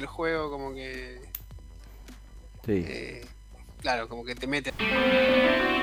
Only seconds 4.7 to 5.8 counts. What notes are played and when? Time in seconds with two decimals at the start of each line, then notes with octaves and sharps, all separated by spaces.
4.80 G3 A3
4.91 C4
4.95 B3
5.12 G3 C4
5.17 B3
5.23 A3
5.28 D4
5.34 B3
5.44 C4 E4
5.60 F#4